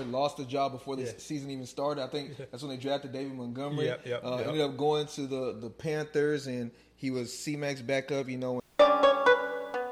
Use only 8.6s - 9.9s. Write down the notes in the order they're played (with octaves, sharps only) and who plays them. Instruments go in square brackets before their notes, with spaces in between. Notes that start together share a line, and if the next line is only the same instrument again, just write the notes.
[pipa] D3 G3 C#4 D5
C#5
B4
B3